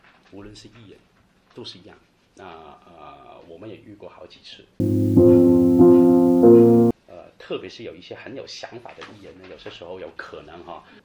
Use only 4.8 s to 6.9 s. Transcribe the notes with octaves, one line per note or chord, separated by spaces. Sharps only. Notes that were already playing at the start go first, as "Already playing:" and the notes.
Already playing: G#2 F3 C4
F2 F3 C4
F3 C4 F4
A#2 A#3 F4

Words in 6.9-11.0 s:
呃，特别是有一些很有想法的艺人呢，有些时候有可能哈，